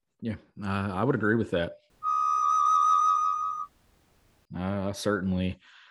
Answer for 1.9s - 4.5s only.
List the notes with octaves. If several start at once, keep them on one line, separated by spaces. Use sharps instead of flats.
D6 D#6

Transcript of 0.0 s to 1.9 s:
Yeah, uh, I would agree with that.